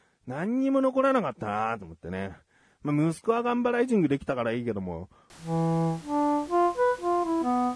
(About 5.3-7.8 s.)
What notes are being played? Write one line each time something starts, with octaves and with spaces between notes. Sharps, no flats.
E3
D4
F4
B4
F4
E4
B3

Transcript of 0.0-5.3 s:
何にも残らなかったなと思ってね。まあ、息子はガンバライジングできたからいいけども、